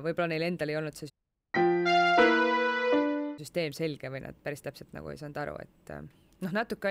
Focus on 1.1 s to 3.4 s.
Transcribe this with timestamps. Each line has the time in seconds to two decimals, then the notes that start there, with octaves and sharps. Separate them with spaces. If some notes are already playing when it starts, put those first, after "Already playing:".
1.54 F3 G5 B6
1.85 F5
2.17 A#3 E4 B4 F#6
2.92 D4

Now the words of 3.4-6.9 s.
süsteem selge või nad päris täpselt nagu ei saanud aru, et äh, noh, natuke